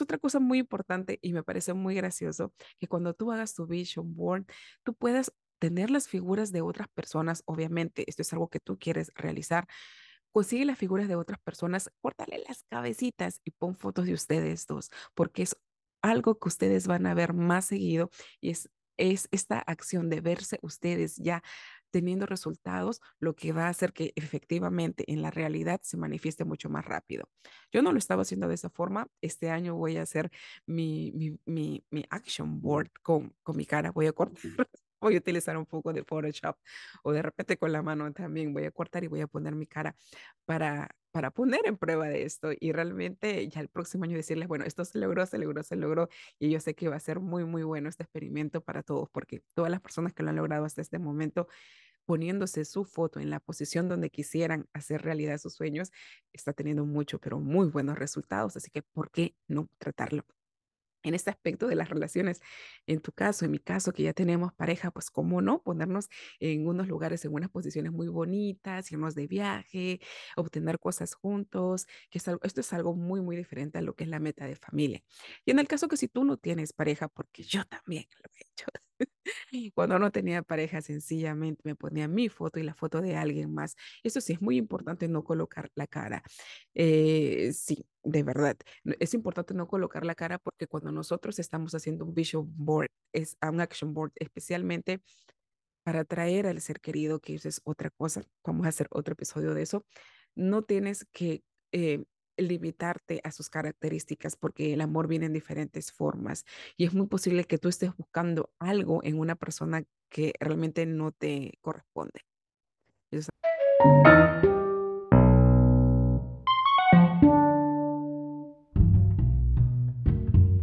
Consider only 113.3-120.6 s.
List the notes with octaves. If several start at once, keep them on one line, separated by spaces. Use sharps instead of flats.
E5
C#5
G1 A#5
E2 D#4 D#5 E6 F6 A6 C#7
G4
B1
C6
C#6
F#5
F3
D4
G2 E3
C#3 F#3
B1
B2
F#2 A3
F#2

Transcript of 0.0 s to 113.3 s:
otra cosa muy importante y me parece muy gracioso que cuando tú hagas tu vision board, tú puedas tener las figuras de otras personas. Obviamente, esto es algo que tú quieres realizar, consigue las figuras de otras personas, córtale las cabecitas y pon fotos de ustedes dos, porque es algo que ustedes van a ver más seguido y es, es esta acción de verse ustedes ya teniendo resultados, lo que va a hacer que efectivamente en la realidad se manifieste mucho más rápido. Yo no lo estaba haciendo de esa forma. Este año voy a hacer mi, mi, mi, mi action board con, con mi cara. Voy a cortar voy a utilizar un poco de Photoshop o de repente con la mano también voy a cortar y voy a poner mi cara para, para poner en prueba de esto y realmente ya el próximo año decirles, bueno, esto se logró, se logró, se logró y yo sé que va a ser muy, muy bueno este experimento para todos porque todas las personas que lo han logrado hasta este momento poniéndose su foto en la posición donde quisieran hacer realidad sus sueños, está teniendo mucho, pero muy buenos resultados. Así que, ¿por qué no tratarlo? En este aspecto de las relaciones. En tu caso, en mi caso, que ya tenemos pareja, pues cómo no ponernos en unos lugares, en unas posiciones muy bonitas, irnos de viaje, obtener cosas juntos, que esto es algo muy, muy diferente a lo que es la meta de familia. Y en el caso que si tú no tienes pareja, porque yo también lo he hecho, cuando no tenía pareja, sencillamente me ponía mi foto y la foto de alguien más. Eso sí, es muy importante no colocar la cara. Eh, sí, de verdad. Es importante no colocar la cara porque cuando nosotros estamos haciendo un vision board, es un action board, especialmente para atraer al ser querido, que eso es otra cosa. Vamos a hacer otro episodio de eso. No tienes que eh, limitarte a sus características porque el amor viene en diferentes formas y es muy posible que tú estés buscando algo en una persona que realmente no te corresponde. Es